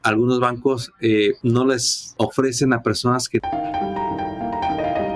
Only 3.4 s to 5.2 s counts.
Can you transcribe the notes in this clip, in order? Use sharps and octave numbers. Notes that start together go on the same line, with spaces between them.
G5
D#3 F5
G5
G3
A#5
D#3
G5
A#3 F5
A#5
G5
D#3
D#5
F5
G3 D#5